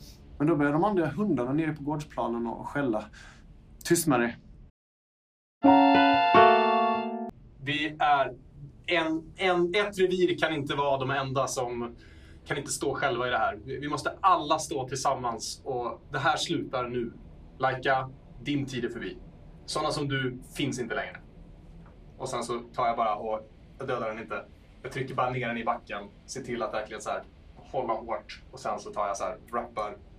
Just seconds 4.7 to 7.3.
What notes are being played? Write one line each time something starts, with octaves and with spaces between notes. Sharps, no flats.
C#4 F5 F#5 A5 A#5
B4
A3 A#3 F#4 C#6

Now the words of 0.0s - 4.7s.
Men då börjar de andra hundarna nere på gårdsplanen och skälla. Tyst med dig.